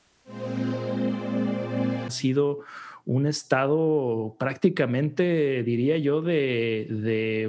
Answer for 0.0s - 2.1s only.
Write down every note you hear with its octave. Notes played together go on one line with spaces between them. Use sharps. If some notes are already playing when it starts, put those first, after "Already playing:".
A#2 G#3 C4 C5
D5
D5
G#4